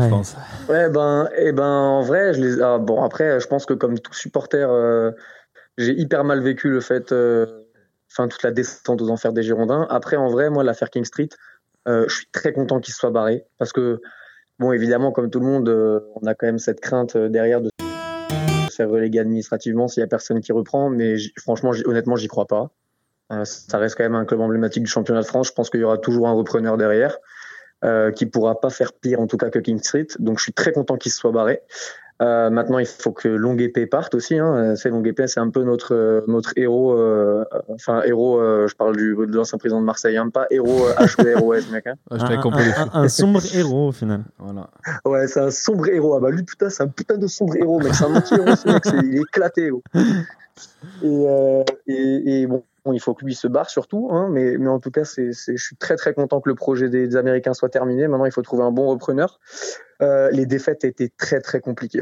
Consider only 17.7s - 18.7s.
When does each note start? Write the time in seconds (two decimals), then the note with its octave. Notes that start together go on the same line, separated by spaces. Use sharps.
17.79 E4
18.30 D#3
18.48 G4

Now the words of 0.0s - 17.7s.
je pense. Ouais, ben, eh ben, en vrai, je les. ah, bon, après, je pense que comme tout supporter, euh, j'ai hyper mal vécu le fait, euh, toute la descente aux enfers des Girondins. Après, en vrai, moi, l'affaire King Street, euh, je suis très content qu'il soit barré parce que, bon, évidemment, comme tout le monde, euh, on a quand même cette crainte derrière de